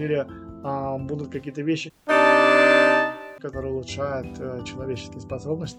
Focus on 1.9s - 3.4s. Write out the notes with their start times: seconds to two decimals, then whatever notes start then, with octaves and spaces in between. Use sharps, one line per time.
2.09 C3 D4 D#4 D5 A5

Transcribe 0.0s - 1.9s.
деле а, будут какие-то вещи,